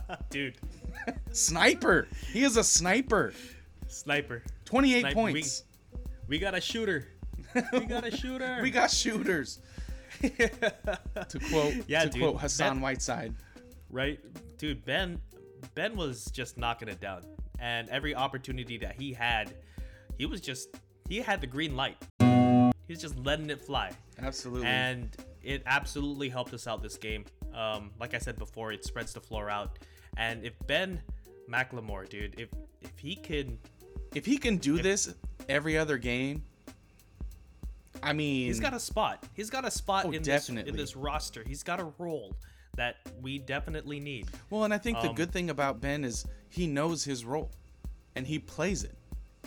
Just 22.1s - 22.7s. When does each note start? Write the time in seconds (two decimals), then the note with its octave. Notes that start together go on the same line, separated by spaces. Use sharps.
22.20 B2